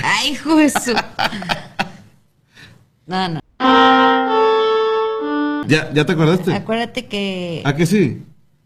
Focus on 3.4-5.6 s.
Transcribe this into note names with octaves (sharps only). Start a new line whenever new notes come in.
C4 A#4
A4 C#5
D4